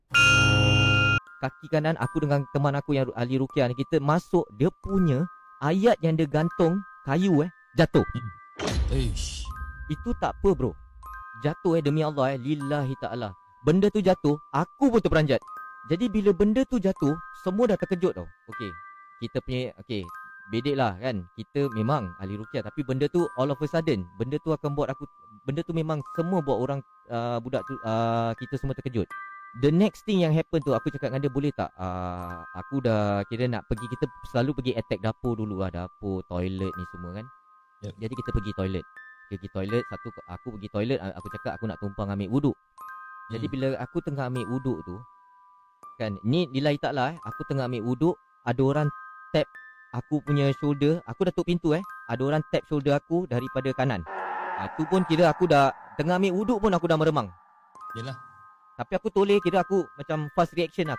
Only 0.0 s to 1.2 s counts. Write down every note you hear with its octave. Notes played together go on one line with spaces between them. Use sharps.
C2 G#2 F6 D#7 F7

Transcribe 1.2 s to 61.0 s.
kaki kanan aku dengan teman aku yang ahli ruqyah ni kita masuk dia punya ayat yang dia gantung kayu eh jatuh. Eish. Itu tak apa bro. Jatuh eh demi Allah eh Lillahi ta'ala. Benda tu jatuh Aku pun terperanjat. Jadi bila benda tu jatuh Semua dah terkejut tau. Okay Kita punya Okay Bedek lah kan Kita memang ahli rukyah Tapi benda tu all of a sudden Benda tu akan buat aku Benda tu memang Semua buat orang uh, Budak tu uh, Kita semua terkejut The next thing yang happen tu Aku cakap dengan dia Boleh tak uh, Aku dah Kira nak pergi Kita selalu pergi attack dapur dulu lah Dapur Toilet ni semua kan Yep. Jadi kita pergi toilet pergi toilet satu aku pergi toilet aku cakap aku nak tumpang ambil wuduk. Jadi Hmm. bila aku tengah ambil wuduk tu kan ni nilai taklah eh aku tengah ambil wuduk ada orang tap aku punya shoulder aku dah tutup pintu eh ada orang tap shoulder aku daripada kanan. Ha, tu pun kira aku dah tengah ambil wuduk pun aku dah meremang. Yalah. Tapi aku toleh kira aku macam fast reaction lah.